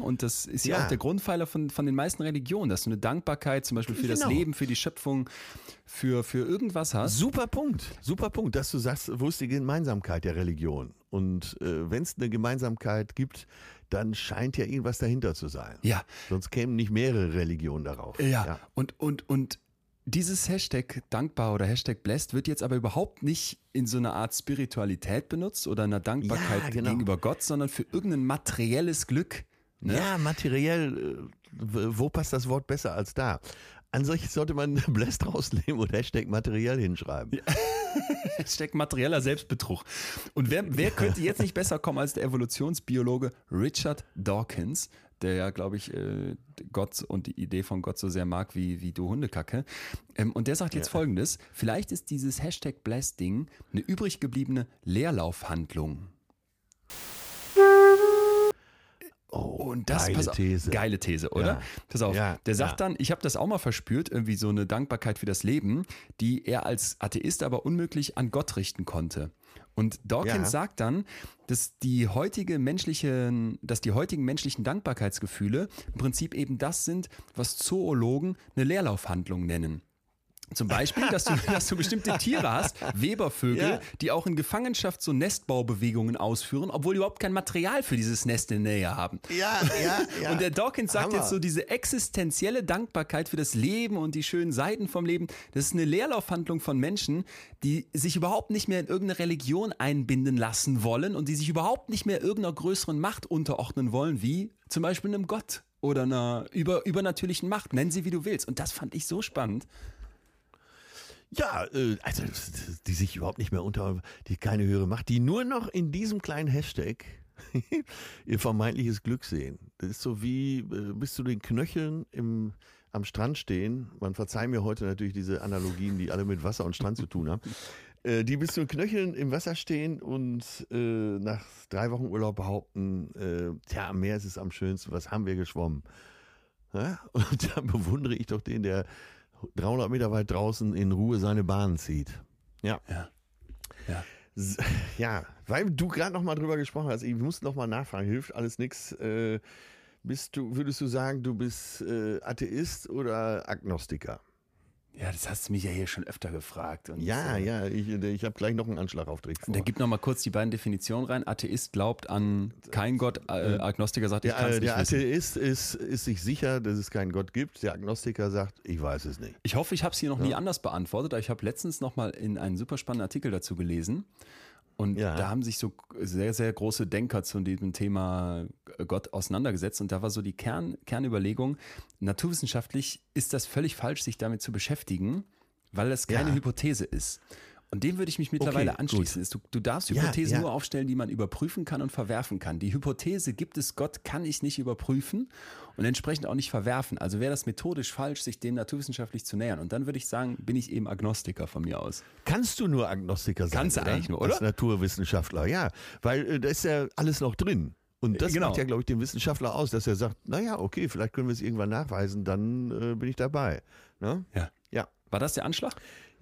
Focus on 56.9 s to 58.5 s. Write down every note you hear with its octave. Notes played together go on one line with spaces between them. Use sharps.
G4
G#4